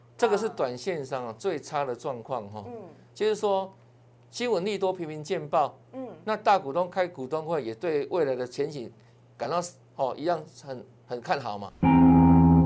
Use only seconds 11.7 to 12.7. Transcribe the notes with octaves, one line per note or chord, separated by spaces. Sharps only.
E2 C4 G5 G#5 A#5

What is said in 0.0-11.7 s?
这个是短线上啊最差的状况哈。嗯就是说新闻利多频频见报，嗯，那大股东开股东会也对未来的前景感到哦一样很很看好嘛。